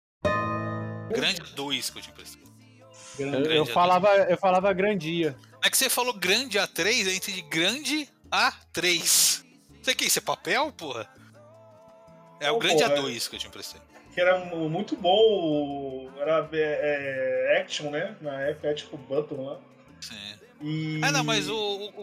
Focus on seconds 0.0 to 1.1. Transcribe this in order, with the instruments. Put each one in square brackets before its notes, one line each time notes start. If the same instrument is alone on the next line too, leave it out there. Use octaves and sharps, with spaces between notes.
[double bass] A2 E3 [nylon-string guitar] D#5 [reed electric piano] C6 D#6 A6